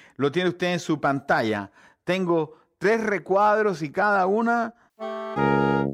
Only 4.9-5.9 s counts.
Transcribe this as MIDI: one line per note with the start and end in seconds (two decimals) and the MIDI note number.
5.00 5.35 57
5.00 5.35 67
5.36 5.88 37
5.36 5.80 68
5.36 5.80 70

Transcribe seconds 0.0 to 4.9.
lo tiene usted en su pantalla. Tengo tres recuadros y cada una,